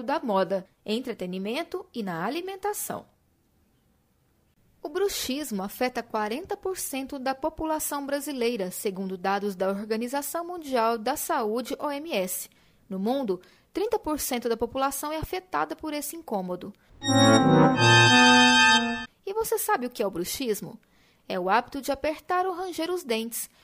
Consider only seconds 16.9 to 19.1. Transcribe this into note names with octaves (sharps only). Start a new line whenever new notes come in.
A2 C4 C#4 A#6
D#3 F#3 B3
A#2 A5 D#6 G6
B3
A#3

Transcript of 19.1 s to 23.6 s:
E você sabe o que é o bruxismo? É o hábito de apertar ou ranger os dentes,